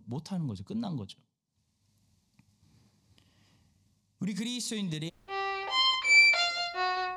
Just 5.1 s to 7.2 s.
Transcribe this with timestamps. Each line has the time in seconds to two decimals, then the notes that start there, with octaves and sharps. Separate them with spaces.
5.30 G4
5.70 C6
6.05 D7
6.36 F5
6.75 F#4